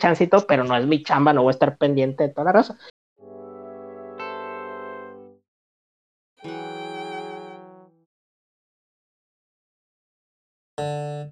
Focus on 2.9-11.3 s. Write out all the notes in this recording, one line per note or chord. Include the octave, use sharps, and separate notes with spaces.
G2 B3 G4 G#4 C#5 E5
A4 C5
E3 F#3 G#4 F#5 G5
D3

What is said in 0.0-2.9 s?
chancito, pero no es mi chamba, no voy a estar pendiente de toda la raza.